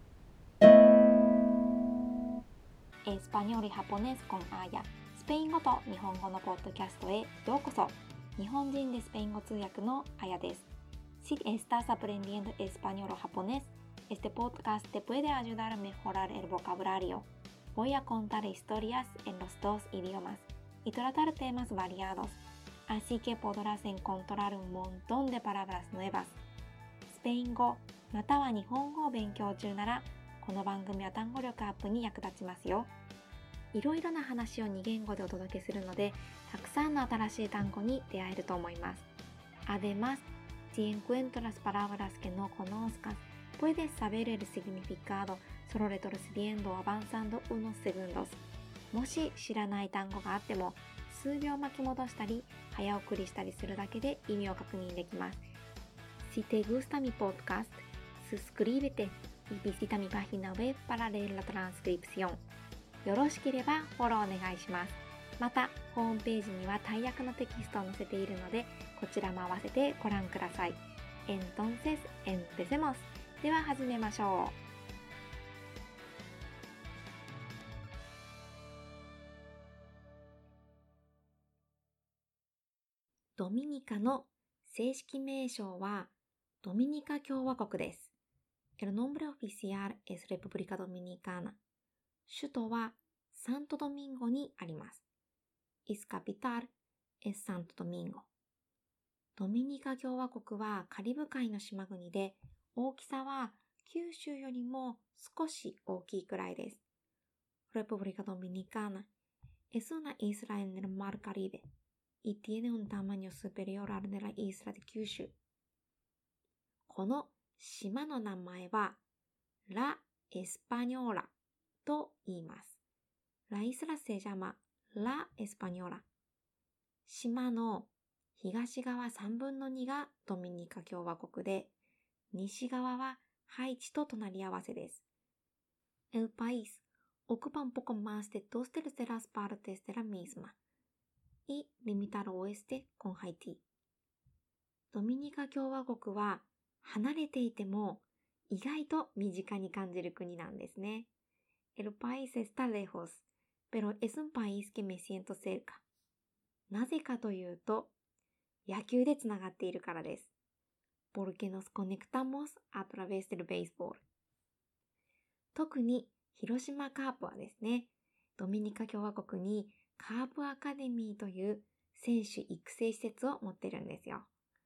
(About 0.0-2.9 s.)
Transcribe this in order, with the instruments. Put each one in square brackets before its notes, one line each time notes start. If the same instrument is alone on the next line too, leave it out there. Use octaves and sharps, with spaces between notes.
[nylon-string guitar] A3 B3 E4 C5 D#5 E5